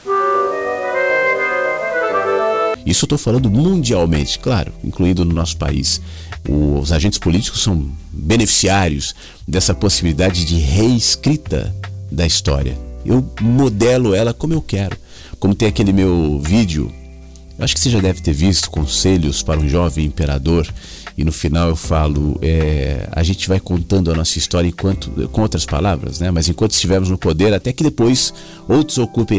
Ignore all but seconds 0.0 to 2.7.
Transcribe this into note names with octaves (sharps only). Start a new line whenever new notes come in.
B3 G4
F#3
G2
G2 D#5
B3
F#3
B4
F#3 C5
D#3
G2
B3 C5
F#3
D#3
A3 C5
E3 B4
A4
G2 G4
G2 A4
A3
E3